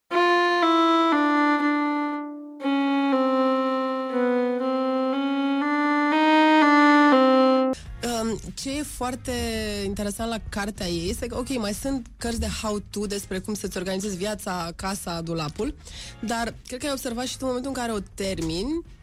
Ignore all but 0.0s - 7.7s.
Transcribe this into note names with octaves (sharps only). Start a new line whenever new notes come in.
F4
E4
D4
D4
C#4
C4
B3
C4
C#4
D4
D#4
D4
C4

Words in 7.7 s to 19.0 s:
Um, Ce e foarte interesant la cartea ei este că, ok, mai sunt cărți de how-to despre cum să-ți organizezi viața, casa, dulapul, dar cred că ai observat și tu în momentul în care o termini,